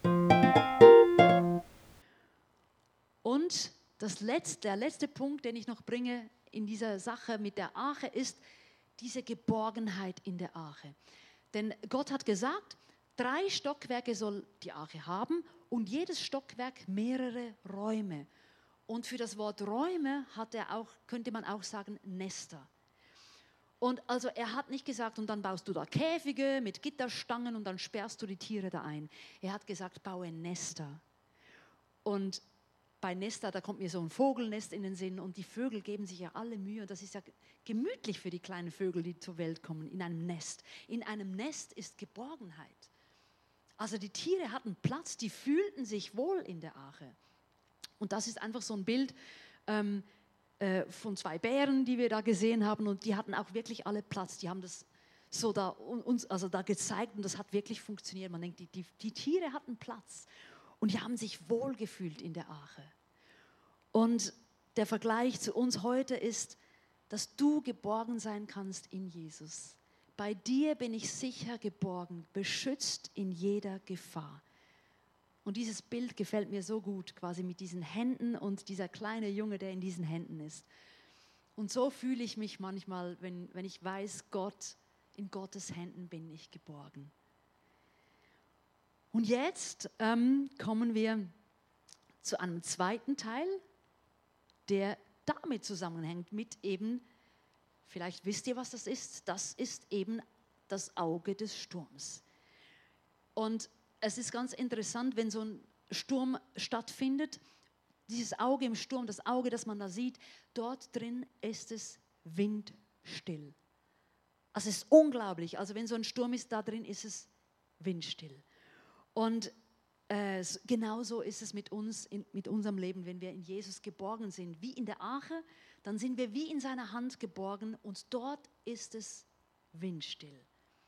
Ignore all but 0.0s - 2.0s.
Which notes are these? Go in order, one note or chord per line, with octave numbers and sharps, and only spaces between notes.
F3
E5 G5
C4
F5 G#5
F4 G4 A#4
F3 C#5 F5
C#5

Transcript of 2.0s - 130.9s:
Und das letzte, der letzte Punkt, den ich noch bringe in dieser Sache mit der Arche, ist diese Geborgenheit in der Arche. Denn Gott hat gesagt, drei Stockwerke soll die Arche haben und jedes Stockwerk mehrere Räume. Und für das Wort Räume hat er auch, könnte man auch sagen, Nester. Und also er hat nicht gesagt, und dann baust du da Käfige mit Gitterstangen und dann sperrst du die Tiere da ein. Er hat gesagt, baue Nester. Und bei Nester, da kommt mir so ein Vogelnest in den Sinn und die Vögel geben sich ja alle Mühe. Das ist ja gemütlich für die kleinen Vögel, die zur Welt kommen, in einem Nest. In einem Nest ist Geborgenheit. Also die Tiere hatten Platz, die fühlten sich wohl in der Arche. Und das ist einfach so ein Bild ähm, äh, von zwei Bären, die wir da gesehen haben. Und die hatten auch wirklich alle Platz. Die haben das so da uns also da gezeigt und das hat wirklich funktioniert. Man denkt, die, die, die Tiere hatten Platz und die haben sich wohlgefühlt in der Arche. Und der Vergleich zu uns heute ist, dass du geborgen sein kannst in Jesus. Bei dir bin ich sicher geborgen, beschützt in jeder Gefahr. Und dieses Bild gefällt mir so gut, quasi mit diesen Händen und dieser kleine Junge, der in diesen Händen ist. Und so fühle ich mich manchmal, wenn, wenn ich weiß, Gott, in Gottes Händen bin ich geborgen. Und jetzt ähm, kommen wir zu einem zweiten Teil, der damit zusammenhängt, mit eben, vielleicht wisst ihr, was das ist, das ist eben das Auge des Sturms. Und es ist ganz interessant, wenn so ein Sturm stattfindet, dieses Auge im Sturm, das Auge, das man da sieht, dort drin ist es windstill. Also es ist unglaublich. Also wenn so ein Sturm ist, da drin ist es windstill. Und äh, genauso ist es mit uns, in, mit unserem Leben, wenn wir in Jesus geborgen sind. Wie in der Arche, dann sind wir wie in seiner Hand geborgen und dort ist es windstill.